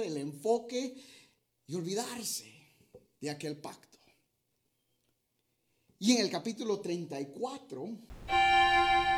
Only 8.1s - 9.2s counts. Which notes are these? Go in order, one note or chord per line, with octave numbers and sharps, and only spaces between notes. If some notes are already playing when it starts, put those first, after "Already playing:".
F4 G5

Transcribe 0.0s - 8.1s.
el enfoque y olvidarse de aquel pacto. Y en el capítulo 34